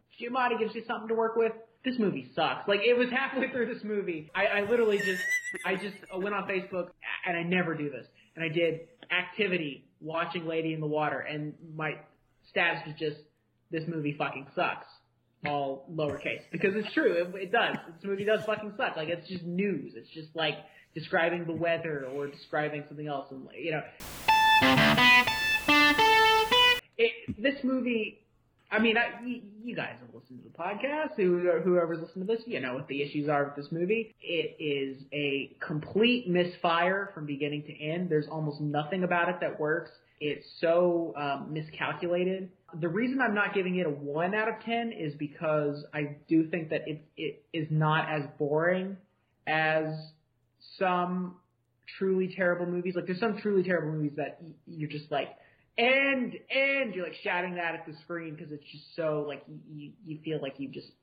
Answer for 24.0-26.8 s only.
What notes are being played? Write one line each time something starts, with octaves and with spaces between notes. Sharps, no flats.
A5
C3
D2
B3
A5
D4
A4
B4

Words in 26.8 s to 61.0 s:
it, this movie I mean, I, you, guys have listened to the podcast. Who, whoever's listened to this, you know what the issues are with this movie. It is a complete misfire from beginning to end. There's almost nothing about it that works. It's so um, miscalculated. The reason I'm not giving it a one out of ten is because I do think that it it is not as boring as some truly terrible movies. Like there's some truly terrible movies that y- you're just like, and and you're like shouting that at the screen because it's just so like you you feel like you just